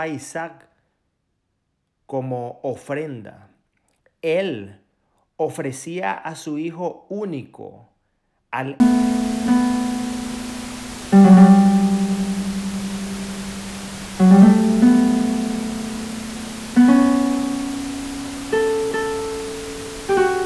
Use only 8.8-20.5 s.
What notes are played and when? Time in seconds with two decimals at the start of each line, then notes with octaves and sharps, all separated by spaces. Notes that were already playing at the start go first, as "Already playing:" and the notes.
Already playing: A3 B3
9.48 B3
11.12 G3
11.24 F#3
11.37 G3
14.19 F#3
14.31 G3
14.42 A3
14.82 B3
16.76 B3
16.88 C#4
18.52 A4
18.94 A4
20.09 G4
20.17 F#4